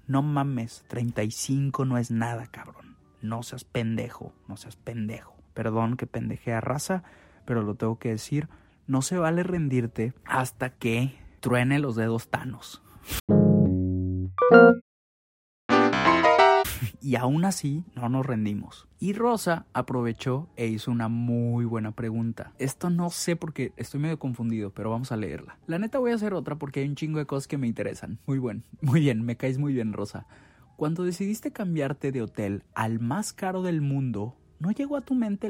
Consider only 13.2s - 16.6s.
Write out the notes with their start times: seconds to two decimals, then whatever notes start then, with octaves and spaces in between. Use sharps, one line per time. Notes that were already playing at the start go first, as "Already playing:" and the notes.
13.29 G#2 D3 D#3 F3 G#3
13.66 F#2
14.38 B4 D6
14.51 F3 A#3 B3 A#4 C5 F6
15.69 A#2 B3 D4 G4
15.93 C2
16.05 F2 E4 C6 C#7
16.23 A#4 D#5 F5 B5
16.38 G4 E5 F#5 A#5